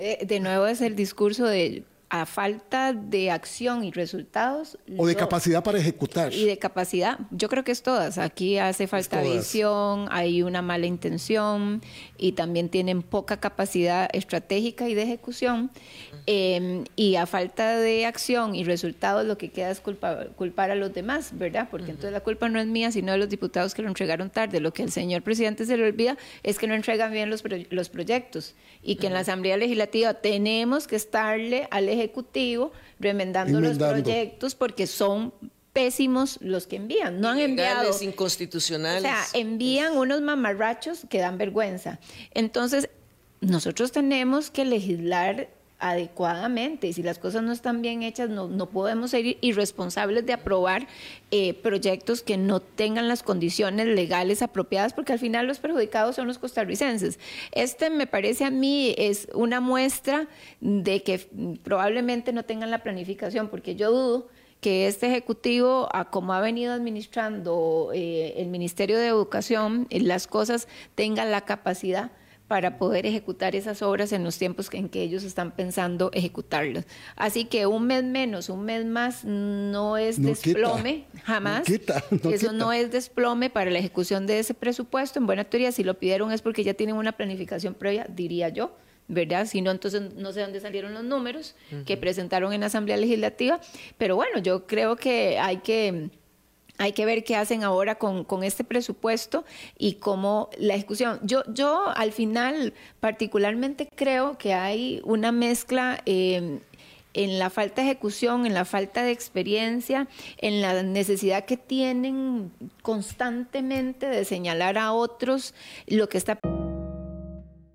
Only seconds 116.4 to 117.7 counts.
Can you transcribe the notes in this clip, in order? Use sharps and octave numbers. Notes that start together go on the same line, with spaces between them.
C#2 E3 F#3 D#5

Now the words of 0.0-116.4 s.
Eh, de nuevo es el discurso de a falta de acción y resultados. O de capacidad para ejecutar. Y de capacidad. Yo creo que es todas. Aquí hace falta visión, hay una mala intención y también tienen poca capacidad estratégica y de ejecución. Em, y a falta de acción y resultados, lo que queda es culpar a los demás, ¿verdad? Porque entonces la culpa no es mía, sino de los diputados que lo entregaron tarde. Lo que al señor presidente se le olvida es que no entregan bien los, los proyectos y que en la Asamblea Legislativa tenemos que estarle al Ejecutivo Ejecutivo remendando los proyectos porque son pésimos los que envían. No han enviado. inconstitucionales. O sea, envían unos mamarrachos que dan vergüenza. Entonces, nosotros tenemos que legislar adecuadamente. Si las cosas no están bien hechas, no, no podemos ser irresponsables de aprobar eh, proyectos que no tengan las condiciones legales apropiadas, porque al final los perjudicados son los costarricenses. Este me parece a mí es una muestra de que probablemente no tengan la planificación, porque yo dudo que este Ejecutivo, a como ha venido administrando eh, el Ministerio de Educación, las cosas tengan la capacidad para poder ejecutar esas obras en los tiempos en que ellos están pensando ejecutarlas. Así que un mes menos, un mes más no es desplome, jamás. Eso no es desplome para la ejecución de ese presupuesto. En buena teoría, si lo pidieron es porque ya tienen una planificación previa, diría yo. ¿verdad? Si no, entonces no sé dónde salieron los números que presentaron en la Asamblea Legislativa, pero bueno, yo creo que hay que hay que ver qué hacen ahora con, este presupuesto y cómo la ejecución. Yo, yo al final particularmente creo que hay una mezcla eh, en la falta de ejecución, en la falta de experiencia, en la necesidad que tienen constantemente de señalar a otros lo que está